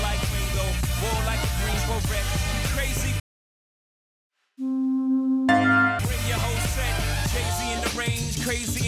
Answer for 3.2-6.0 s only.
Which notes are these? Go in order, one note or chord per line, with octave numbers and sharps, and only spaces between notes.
C4
G#2 F5 A6
F6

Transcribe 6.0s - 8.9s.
bring your whole set. Jay-Z in the range, crazy